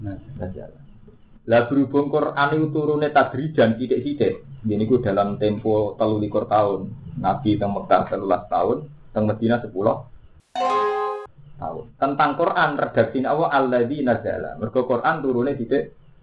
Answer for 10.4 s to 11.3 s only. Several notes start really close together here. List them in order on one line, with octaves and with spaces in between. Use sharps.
F#5 C5 G5 G#4